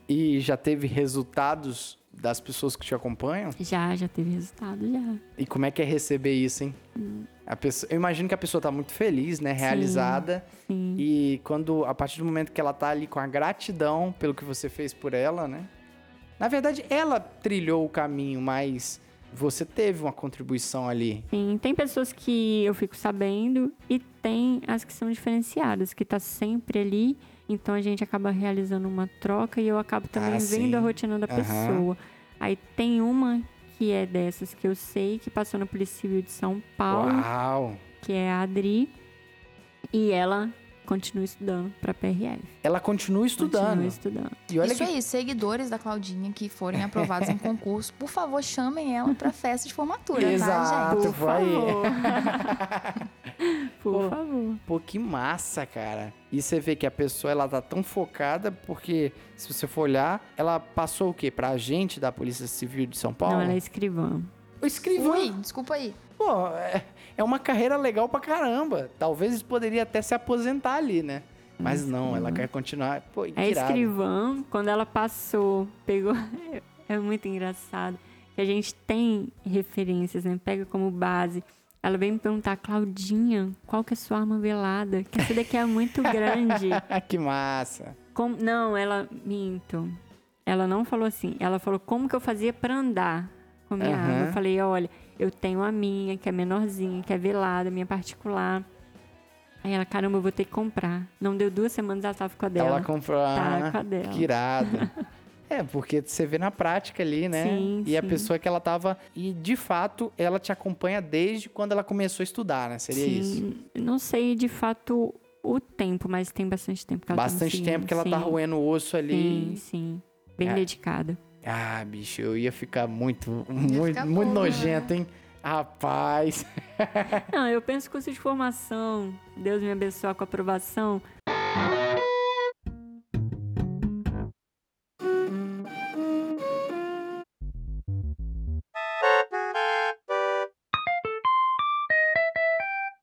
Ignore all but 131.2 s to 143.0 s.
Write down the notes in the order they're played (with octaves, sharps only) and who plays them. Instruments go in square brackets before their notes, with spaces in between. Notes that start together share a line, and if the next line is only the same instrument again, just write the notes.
[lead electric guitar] G4 A4
G2 F3
F#4 D#5
B4
[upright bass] A#3
A2
G#2
C#3 F#3
G#3
G#1 D2
[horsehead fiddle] F#4
G3
G5
D#4
C#5
F4
[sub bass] G1
E1
G#1
G2
D2
A1
A1
D#2
[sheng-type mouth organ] E5 A5 D#6
A4 C5 C#5 F#5 A#5
F#4 G#4
A4 F5 G5 G#5 C6 G6
G4 B4 D5
[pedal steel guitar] D#6
F5
A4
C6
D6
D#5
E5
E5
G5